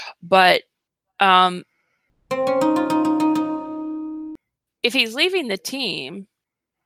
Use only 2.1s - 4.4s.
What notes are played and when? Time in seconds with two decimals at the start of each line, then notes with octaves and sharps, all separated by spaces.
2.31 C4
2.47 C#4
2.61 D#4
2.76 F4
2.90 D#4
3.05 D#4
3.20 D#4
3.35 D#4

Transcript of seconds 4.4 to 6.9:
if he's leaving the team,